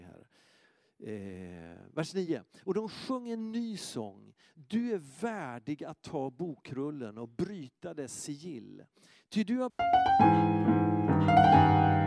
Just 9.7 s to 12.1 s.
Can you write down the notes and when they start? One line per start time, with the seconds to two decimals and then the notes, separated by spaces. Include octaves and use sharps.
9.79 F5
9.93 F#5
10.06 G5
10.19 G#2 E3 G#5
10.65 G#2 E3
11.08 G2 D#3
11.28 F5
11.37 F#5
11.44 G5
11.52 G2 D#3 G#5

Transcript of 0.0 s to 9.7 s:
här. Eh, vers 9. Och de sjöng en ny sång. Du är värdig att ta bokrullen och bryta dess sigill. Ty du har